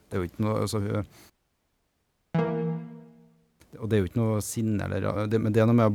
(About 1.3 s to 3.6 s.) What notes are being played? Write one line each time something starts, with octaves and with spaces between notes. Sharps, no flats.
E3 A#3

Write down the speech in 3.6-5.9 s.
og det er jo ikke noe sinne eller det, Men det er noe med å